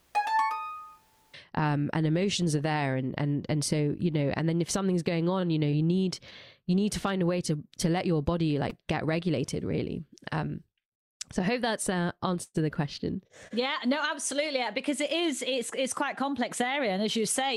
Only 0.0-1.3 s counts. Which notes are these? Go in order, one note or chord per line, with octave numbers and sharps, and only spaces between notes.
G#5
A5
C#6
D#6